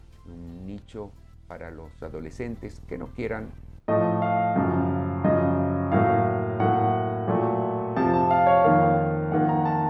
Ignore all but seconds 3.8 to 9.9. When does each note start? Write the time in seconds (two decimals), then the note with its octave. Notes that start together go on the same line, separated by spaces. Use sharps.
3.88 A2 F3 A3 D#5
4.22 F5
4.56 F#2 C#3 F3
5.24 F#2 C#3 F3 D#5
5.92 A2 F#3 A#3 F5
6.60 A2 F#3 A#3 F#5
7.28 A#2 F#3 A3
7.96 F2 C3 F3 A5
8.14 A5
8.31 F5
8.47 C#5
8.64 F2 D#3 A#3 F5
9.32 F2 D#3 A#3 F#5
9.49 A#5
9.65 A5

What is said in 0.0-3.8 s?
un nicho para los adolescentes que no quieran